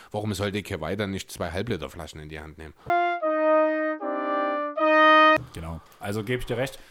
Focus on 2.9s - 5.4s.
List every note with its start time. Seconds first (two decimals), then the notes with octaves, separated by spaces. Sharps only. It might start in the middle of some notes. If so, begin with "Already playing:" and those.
Already playing: F4 F5
3.23 D#4 D#5
4.00 C4 D4 D#4 G4 D5
4.78 D#4 D#5